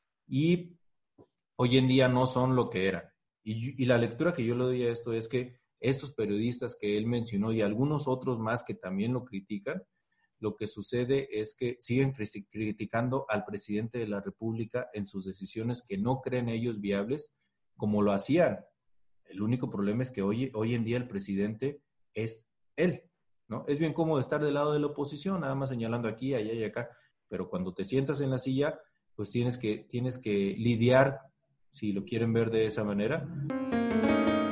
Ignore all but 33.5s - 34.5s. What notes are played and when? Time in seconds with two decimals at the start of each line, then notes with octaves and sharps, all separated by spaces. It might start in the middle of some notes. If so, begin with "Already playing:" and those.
Already playing: C4 C#4
33.72 A#3
33.91 A3
34.03 C#4
34.09 D#4
34.27 D#4